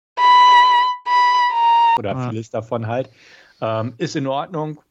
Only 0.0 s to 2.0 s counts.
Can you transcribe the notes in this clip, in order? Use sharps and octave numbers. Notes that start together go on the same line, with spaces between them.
B5
B5
A#5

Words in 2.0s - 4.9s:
oder ja. vieles davon halt. Ähm, ist in Ordnung.